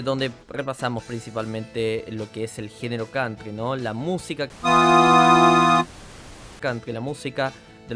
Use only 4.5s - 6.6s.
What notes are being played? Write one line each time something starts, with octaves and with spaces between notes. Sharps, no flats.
E3 B3 F4 D#6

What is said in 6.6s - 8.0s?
country, la música de